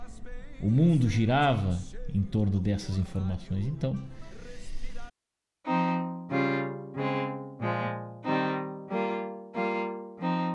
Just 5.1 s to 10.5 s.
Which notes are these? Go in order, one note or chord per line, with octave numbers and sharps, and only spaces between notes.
F3 C4 D#4
C#3 G3 C#4 F4
C#3 G#3 C4
A#2 F3 G#3
D#3 G3 C4 D#4
G3 A#3 F4
G3 A#3 F4
F3 C4 D#4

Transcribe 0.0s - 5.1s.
O mundo girava em torno dessas informações. Então,